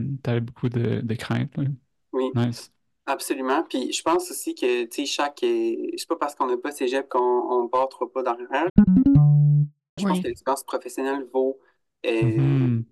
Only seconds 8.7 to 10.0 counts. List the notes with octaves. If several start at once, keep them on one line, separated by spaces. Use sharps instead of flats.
G#3
F#3
C4
C#4
D3